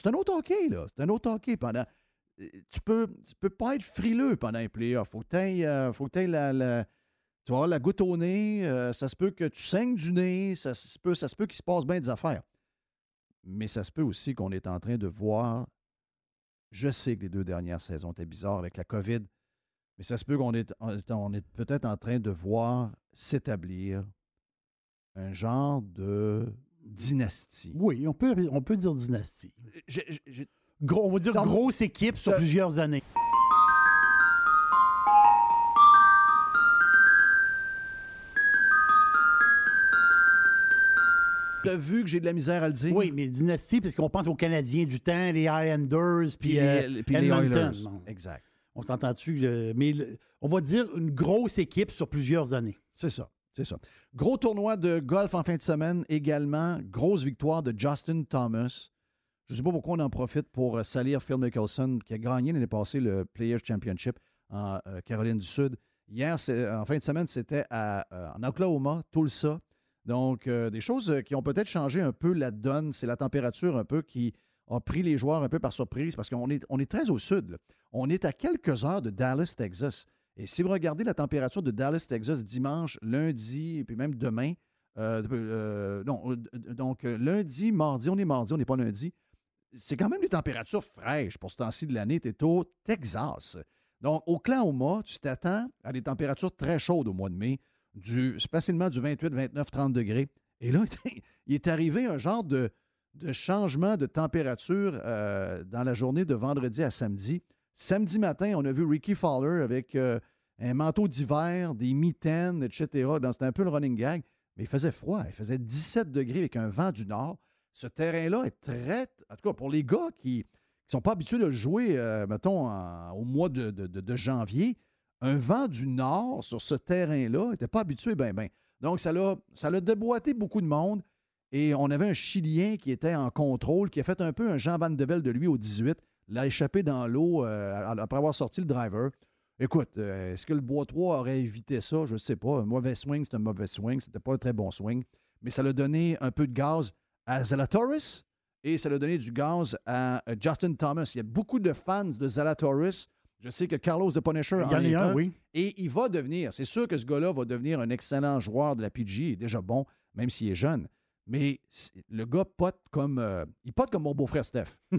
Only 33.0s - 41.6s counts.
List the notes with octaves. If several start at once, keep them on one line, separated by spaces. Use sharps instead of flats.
A#5
C6
D#6
G6
G#6
G6
F6
D#6
C6
G#5
A#5
A#5
D6
G6
D#6
F6
G6
G6
G#6
G6
G#6
G6
D#6
D#6
F6
G#6
G6
F6
G6
G6
G6
G6
F6